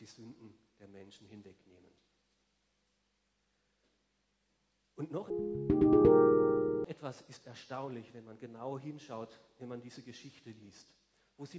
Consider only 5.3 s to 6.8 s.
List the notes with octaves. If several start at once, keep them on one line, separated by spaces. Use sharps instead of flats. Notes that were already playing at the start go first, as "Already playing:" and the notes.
Already playing: F4 G#4
G#3
C#3
A#3 D#4 G4
A#2 D#4 G4
F4 G#4
G3 G4 A#4